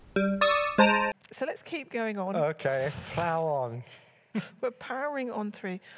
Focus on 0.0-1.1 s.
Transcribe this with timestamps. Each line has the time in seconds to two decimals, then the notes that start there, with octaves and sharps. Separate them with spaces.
0.16 G3
0.41 D5 C#6 D#6 E6
0.78 G#3 C5 A5 A#5 D7 D#7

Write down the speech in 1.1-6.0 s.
so let's keep going on. Okay, plow on. We're powering on through.